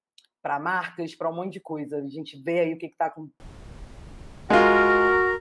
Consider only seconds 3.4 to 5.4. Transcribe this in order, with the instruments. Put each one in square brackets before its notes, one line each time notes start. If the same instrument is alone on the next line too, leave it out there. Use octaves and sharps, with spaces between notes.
[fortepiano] G#3 F4 [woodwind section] F#4 A#4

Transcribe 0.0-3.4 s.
para marcas, para um monte de coisa. A gente vê aí o que está com.